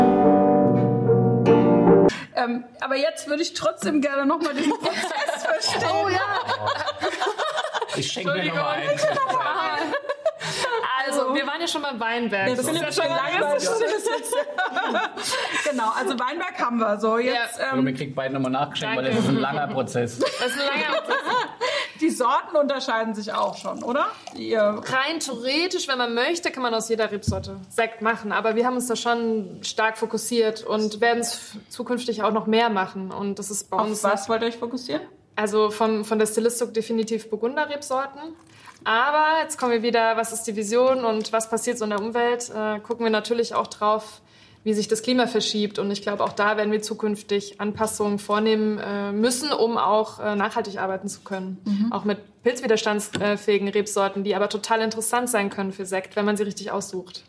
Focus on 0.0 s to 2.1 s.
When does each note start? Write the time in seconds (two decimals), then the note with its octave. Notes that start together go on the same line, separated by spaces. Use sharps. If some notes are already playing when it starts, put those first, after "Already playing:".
Already playing: D3 G3 A#3 B3 D4
0.22 D3 G3 A#3 D4
0.63 B2 F#3 A#3
1.04 B2 F#3 A#3
1.45 F3 G3 A#3 D4 G4
1.86 F3 A#3 D4 G4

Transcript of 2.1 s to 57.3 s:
Ähm, aber jetzt würde ich trotzdem gerne nochmal diesen Prozess verstehen. Oh ja. Ich schenke mir nochmal ein. Also, wir waren ja schon mal Weinberg. Der Das ist Philipp ja schon lange. gelangweilt. genau, also Weinberg haben wir so. Jetzt Ja. Ähm, mir kriegt beide nochmal nachgeschenkt, weil das ist ein langer Prozess. Das ist ein langer die Sorten unterscheiden sich auch schon, oder? Ihr, Rein theoretisch, wenn man möchte, kann man aus jeder Rebsorte Sekt machen. Aber wir haben uns da schon stark fokussiert und werden es zukünftig auch noch mehr machen. Und das ist bei auf uns was wollt ihr euch fokussieren? Also vom, von der Stilistik definitiv Burgunder-Rebsorten. Aber jetzt kommen wir wieder, was ist die Vision und was passiert so in der Umwelt? Äh, gucken wir natürlich auch drauf, wie sich das Klima verschiebt. Und ich glaube, auch da werden wir zukünftig Anpassungen vornehmen äh, müssen, um auch äh, nachhaltig arbeiten zu können. Auch mit pilzwiderstandsfähigen Rebsorten, die aber total interessant sein können für Sekt, wenn man sie richtig aussucht.